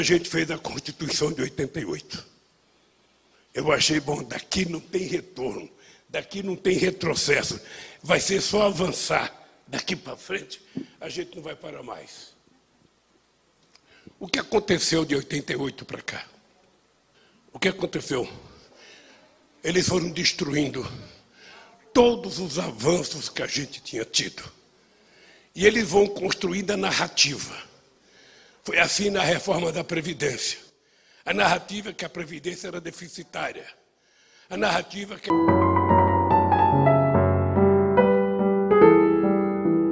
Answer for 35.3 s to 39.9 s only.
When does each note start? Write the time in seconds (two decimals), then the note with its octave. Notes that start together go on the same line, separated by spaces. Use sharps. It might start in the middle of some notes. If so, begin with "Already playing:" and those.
Already playing: E3 B5
35.48 F#2 B5
35.62 C6
35.76 B5
35.89 F#2 A#5
35.98 B5
36.08 A#5
36.31 F#2 A5
36.52 G#5
36.59 A5
36.72 C#3
36.86 E5
37.14 F#2
37.56 G3
37.97 G3 B4
38.39 G3
38.71 G#4
38.81 E3 A4
39.23 G3
39.65 E3